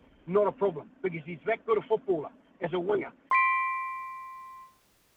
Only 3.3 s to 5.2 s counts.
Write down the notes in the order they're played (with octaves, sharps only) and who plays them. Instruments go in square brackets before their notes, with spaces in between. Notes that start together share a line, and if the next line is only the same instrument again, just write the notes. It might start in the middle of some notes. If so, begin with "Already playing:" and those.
[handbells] C6 B6 D7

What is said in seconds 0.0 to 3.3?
not a problem, because he's that good a footballer as a winger.